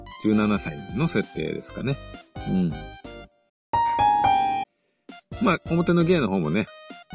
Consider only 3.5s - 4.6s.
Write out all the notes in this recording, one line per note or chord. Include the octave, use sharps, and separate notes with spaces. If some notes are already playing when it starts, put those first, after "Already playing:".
A#5
G#5
G5